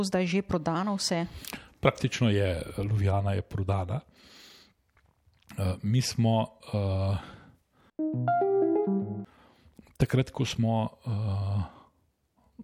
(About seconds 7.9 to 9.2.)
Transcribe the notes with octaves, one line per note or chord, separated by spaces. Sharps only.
D#4
B2
F5
G4
E4
G#4
G3
G#2